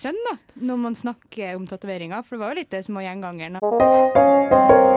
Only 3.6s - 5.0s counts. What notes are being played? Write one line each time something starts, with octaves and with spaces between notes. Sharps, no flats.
G#3
A#3
C4 C5 D#5
C#4 C#5 F5
C4 C5 D#5
A#4 C#5